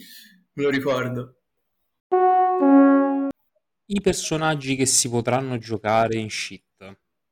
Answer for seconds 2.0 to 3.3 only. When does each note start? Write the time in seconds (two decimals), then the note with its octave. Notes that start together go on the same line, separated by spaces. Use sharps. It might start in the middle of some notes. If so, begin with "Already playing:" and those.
2.12 F#4
2.61 C#4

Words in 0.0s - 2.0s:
Me lo ricordo.